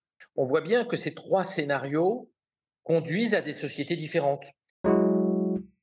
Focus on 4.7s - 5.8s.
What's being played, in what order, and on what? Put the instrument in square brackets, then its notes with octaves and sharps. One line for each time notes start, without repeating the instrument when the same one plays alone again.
[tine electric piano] F#3 G#3 E4 F#4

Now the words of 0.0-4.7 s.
On voit bien que ces trois scénarios conduisent à des sociétés différentes.